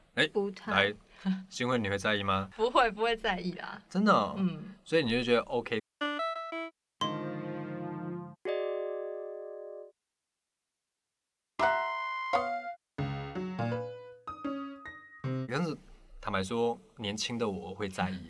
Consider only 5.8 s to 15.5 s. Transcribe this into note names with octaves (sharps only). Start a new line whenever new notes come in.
D4
E5
E5
E4
G#2 D3 D#3 F3 C6
F#4 G#4 D5 D#5
G4 E5 F#5 A#5 C6 F#6
B3 C#5 F5
C#2
F#3
A#2
B4
D#6
C#4
A#6
C3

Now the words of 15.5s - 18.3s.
但是坦白说，年轻的我会在意。